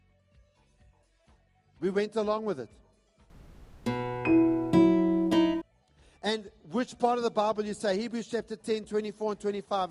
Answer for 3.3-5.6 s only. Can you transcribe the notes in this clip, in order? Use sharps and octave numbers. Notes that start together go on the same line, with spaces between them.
B2
E4 D#7
F#3 E4
D#4 E4